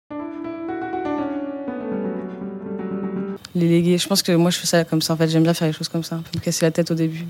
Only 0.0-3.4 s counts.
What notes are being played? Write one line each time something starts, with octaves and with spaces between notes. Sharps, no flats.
D4
E4
E4
F#4
F#4
F#4
D4
C#4
B3
A3
G3
F#3
F#3
G3
A3
G3
F#3
G3
F#3
G3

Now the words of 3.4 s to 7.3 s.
les léguer. Je pense que moi, je fais ça comme ça. En fait, j'aime bien faire les choses comme ça, me casser la tête au début